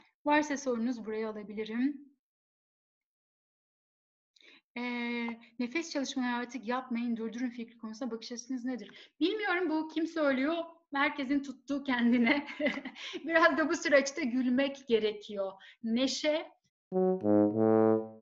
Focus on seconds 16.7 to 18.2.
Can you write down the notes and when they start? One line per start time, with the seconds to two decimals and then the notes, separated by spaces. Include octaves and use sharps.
16.92 F#3
17.23 G#2
17.53 A2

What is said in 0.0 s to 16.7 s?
Varsa sorunuz buraya alabilirim. Ee, nefes çalışmaları artık yapmayın, durdurun fikri konusunda bakış açınız nedir? Bilmiyorum bu kim söylüyor? Herkesin tuttuğu kendine. Biraz da bu süreçte gülmek gerekiyor. Neşe,